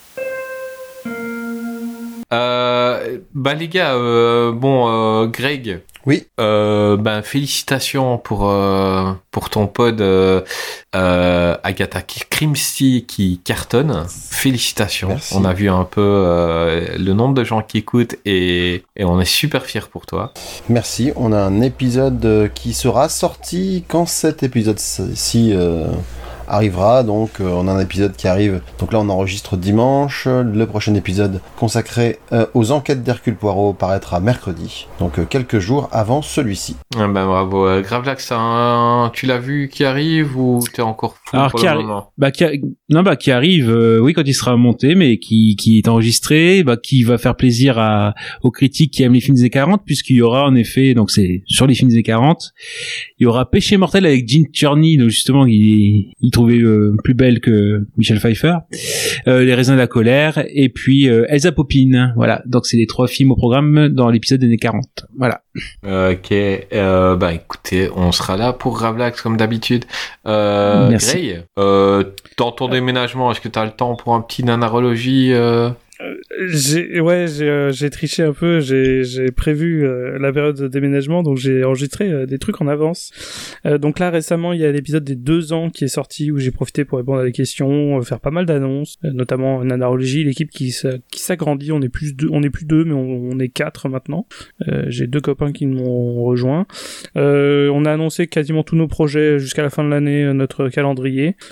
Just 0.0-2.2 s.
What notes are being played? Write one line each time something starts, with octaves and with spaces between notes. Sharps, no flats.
C5
A#3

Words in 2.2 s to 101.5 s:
Euh, bah les gars, euh, bon, euh, Greg, Oui. Euh, ben félicitations pour euh, pour ton pod euh, Agatha Christie qui cartonne. Félicitations. Merci. On a vu un peu le nombre de gens qui écoutent et, et on est super fiers pour toi. Merci. On a un épisode qui sera sorti quand cet épisode-ci euh, arrivera. Donc, euh, on a un épisode qui arrive. Donc là, on enregistre dimanche. Le prochain épisode consacré euh, aux enquêtes d'Hercule Poirot paraîtra mercredi. Donc, euh, quelques jours avant celui-ci. Ah ben bravo. Euh, Gravelax, un- tu l'as vu qui arrive ou t'es encore fou Alors, pour qui le arri- moment bah qui a- non bah qui arrive euh, oui quand il sera monté mais qui qui est enregistré bah qui va faire plaisir à aux critiques qui aiment les films des 40 puisqu'il y aura en effet donc c'est sur les films des 40 il y aura Péché mortel avec Gene Tierney donc justement il il euh, plus belle que Michel Pfeiffer. Euh, les raisins de la colère et puis euh, Elsa Popine. Voilà. Donc c'est les trois films au programme dans l'épisode des années 40 voilà. Ok, bah écoutez, on sera là pour Gravelax comme d'habitude. Euh, Merci. Grey, dans ton déménagement, est-ce que t'as le temps pour un petit nanarologie J'ai ouais, j'ai euh, triché un peu. J'ai j'ai prévu euh, la période de déménagement, donc j'ai enregistré euh, des trucs en avance. Euh, donc là récemment, il y a l'épisode des deux ans qui est sorti où j'ai profité pour répondre à des questions, euh, faire pas mal d'annonces, euh, notamment Nanarologie, l'équipe qui qui s'agrandit. On est plus deux, on est plus deux, mais on, est quatre maintenant. J'ai deux copains qui m'ont rejoint. On a annoncé quasiment tous nos projets jusqu'à la fin de l'année, notre calendrier.